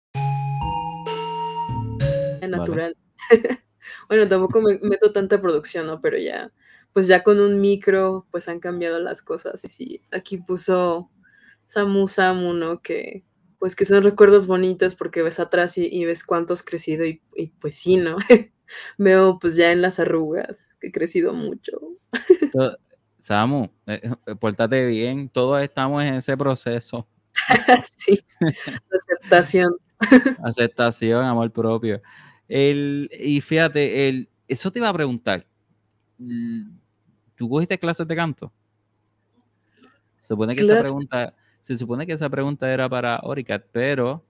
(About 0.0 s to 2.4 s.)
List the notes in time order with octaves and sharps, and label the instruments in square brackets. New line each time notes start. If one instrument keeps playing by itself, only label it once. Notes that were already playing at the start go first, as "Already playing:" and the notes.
[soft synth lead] C#3 [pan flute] G#5
[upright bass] E3 D#4 [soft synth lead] A#5
[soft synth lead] A4 [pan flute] A#5
[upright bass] D1
[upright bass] D3 E3 [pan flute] C#5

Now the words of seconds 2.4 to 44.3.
Vale. natural. Bueno, tampoco me meto tanta producción, ¿no? Pero ya, pues ya con un micro, pues han cambiado las cosas. Y sí, aquí puso Samu Samu, ¿no? Que, pues que son recuerdos bonitos porque ves atrás y, y ves cuánto has crecido y, y pues sí, ¿no? Veo pues ya en las arrugas que he crecido mucho. Samu, eh, eh, pórtate bien, todos estamos en ese proceso. sí, aceptación. Aceptación, amor propio. El, y fíjate, el, eso te iba a preguntar. ¿Tú cogiste clases de canto? Se supone que esa pregunta, se supone que esa pregunta era para Oricat, pero